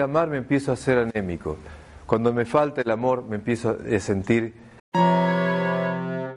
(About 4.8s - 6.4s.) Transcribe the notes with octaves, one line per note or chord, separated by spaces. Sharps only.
C3 F3 B4 C#5 A#5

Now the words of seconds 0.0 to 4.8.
amar, me empiezo a ser anémico. Cuando me falta el amor, me empiezo a sentir